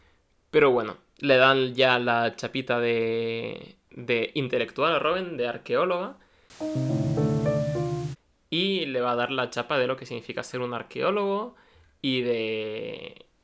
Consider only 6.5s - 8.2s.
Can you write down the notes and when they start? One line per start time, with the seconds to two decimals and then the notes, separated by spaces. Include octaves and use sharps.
6.60 D#4
6.75 C3
6.89 A2 D3
7.03 D#2 D#3
7.17 D3 A3
7.46 D5
7.75 F4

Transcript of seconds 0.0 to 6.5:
Pero bueno, le dan ya la chapita de, de intelectual a Robin, de arqueóloga.